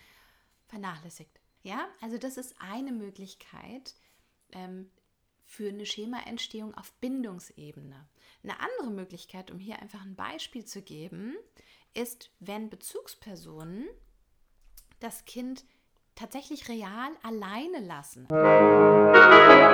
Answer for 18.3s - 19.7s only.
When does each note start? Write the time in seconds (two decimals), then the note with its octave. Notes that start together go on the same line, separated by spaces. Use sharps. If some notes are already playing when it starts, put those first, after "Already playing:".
Already playing: D#3
18.42 G#2
18.59 G#2
18.77 D#3
18.95 D#3
19.12 G#2 F#4 A#4
19.30 G#2 E4 G#4
19.48 D#3 C#4 E4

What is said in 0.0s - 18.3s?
vernachlässigt. Ja, also das ist eine Möglichkeit ähm, für eine Schemaentstehung auf Bindungsebene. Eine andere Möglichkeit, um hier einfach ein Beispiel zu geben, ist, wenn Bezugspersonen das Kind tatsächlich real alleine lassen.